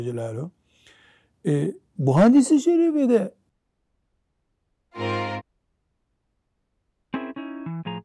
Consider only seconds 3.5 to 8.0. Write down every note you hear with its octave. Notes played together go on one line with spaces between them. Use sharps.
G#2 C4 F4 A#4
C4 C#4 E4 G#4 A#4 E5
C#4 D#4 E4
E3
A2 F3 G#4 A#5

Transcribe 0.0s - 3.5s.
Celaluhu. E, bu hadisi şerifi de